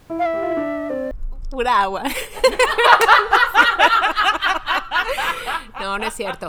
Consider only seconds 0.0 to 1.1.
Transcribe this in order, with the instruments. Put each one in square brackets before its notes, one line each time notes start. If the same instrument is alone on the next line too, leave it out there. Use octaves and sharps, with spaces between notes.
[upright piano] E4
[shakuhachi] F5
E5
[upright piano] G4
F4
E4
D4
[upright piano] C4 [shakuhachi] D5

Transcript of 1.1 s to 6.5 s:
pura agua. no, no es cierto.